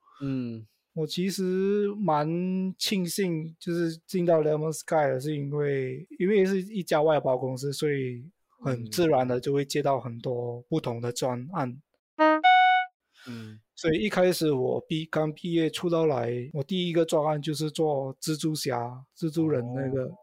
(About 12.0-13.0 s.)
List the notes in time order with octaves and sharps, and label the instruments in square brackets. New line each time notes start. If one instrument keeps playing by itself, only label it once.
[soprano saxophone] D#4
F#5